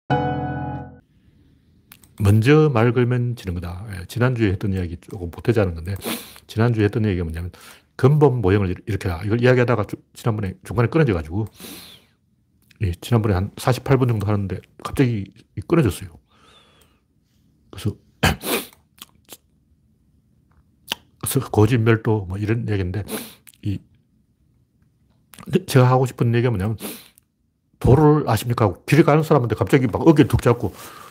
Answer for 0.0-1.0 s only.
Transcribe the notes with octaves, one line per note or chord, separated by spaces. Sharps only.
F1 D3 B4 F#5 G#5 F#6